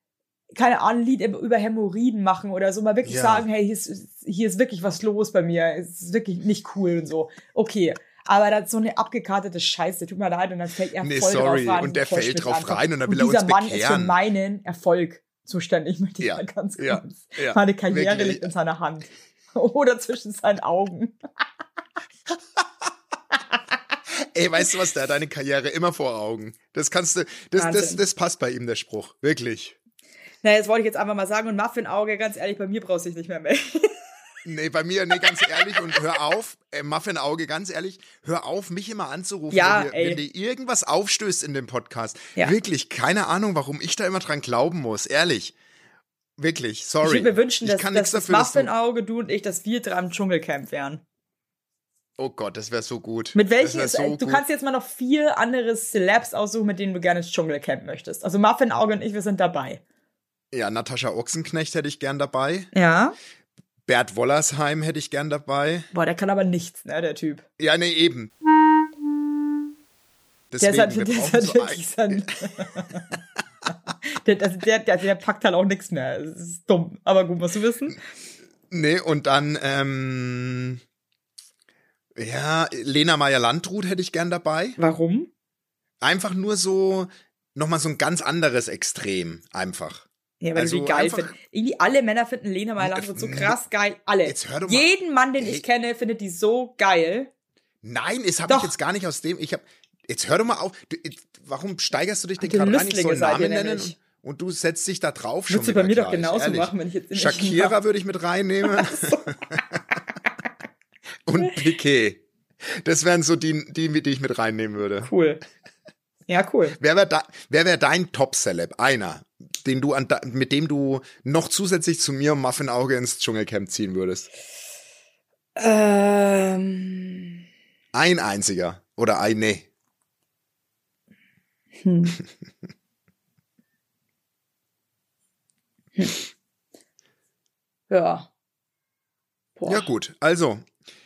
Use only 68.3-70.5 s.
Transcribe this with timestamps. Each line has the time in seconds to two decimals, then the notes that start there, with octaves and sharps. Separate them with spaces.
68.44 D#4
68.97 D4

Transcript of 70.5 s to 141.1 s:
Der Deswegen, ist halt, wir der ist halt so ein, der, der, der, der, der packt halt auch nichts mehr. Das ist dumm. Aber gut, musst du wissen. Nee, und dann, ähm, ja, Lena Meyer-Landrut hätte ich gern dabei. Warum? Einfach nur so, nochmal so ein ganz anderes Extrem, einfach. Ja, weil Also du die geil findest. Irgendwie alle Männer finden Lena Meyer-Landrut so krass geil. Alle. Jetzt hör doch mal- Jeden Mann, den Ey. ich kenne, findet die so geil. Nein, das habe Doch. ich jetzt gar nicht aus dem, ich habe, jetzt hör doch mal auf, du, warum steigerst du dich denn gerade rein? Ich soll Namen nennen und, und du setzt dich da drauf schon Würdest du bei mir doch gleich, genauso ehrlich. machen, wenn ich jetzt in Shakira würde ich mit reinnehmen. und Piquet. Das wären so die, die, die ich mit reinnehmen würde. Cool. Ja, cool. Wer wäre da, wer wär dein Top-Celeb? Einer, den du an, mit dem du noch zusätzlich zu mir und Muffin Auge ins Dschungelcamp ziehen würdest? Ähm, Ein einziger. Oder ein, nee. ja. Boah. Ja, gut. Also,